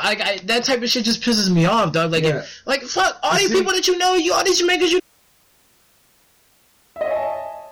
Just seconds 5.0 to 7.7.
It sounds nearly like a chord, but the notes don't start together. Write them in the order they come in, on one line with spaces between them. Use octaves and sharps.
E5 D#5 C#5 G#5 A5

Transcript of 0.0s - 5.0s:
Like I, that type of shit just pisses me off, dog. Like, Yeah. like fuck all You these see- people that you know, you all these Jamaicans you